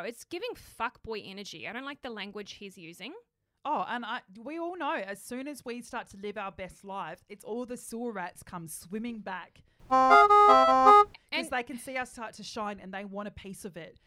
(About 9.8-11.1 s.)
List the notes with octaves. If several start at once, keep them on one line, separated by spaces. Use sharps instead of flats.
C4
G#4 F5
G#4
C4 E5
C4
G#4